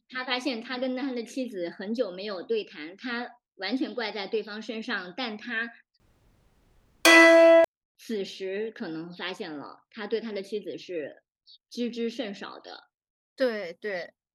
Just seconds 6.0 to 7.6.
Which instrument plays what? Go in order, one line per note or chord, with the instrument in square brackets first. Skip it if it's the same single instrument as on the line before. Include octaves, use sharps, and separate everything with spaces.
[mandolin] E4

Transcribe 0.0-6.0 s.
他发现他跟他的妻子很久没有对谈，他完全怪在对方身上，但他